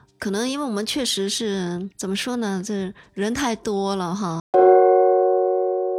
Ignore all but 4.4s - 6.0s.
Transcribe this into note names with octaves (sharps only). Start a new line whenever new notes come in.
F#4 A#4 C#5 F#5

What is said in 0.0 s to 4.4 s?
可能因为我们确实是怎么说呢？这人太多了哈。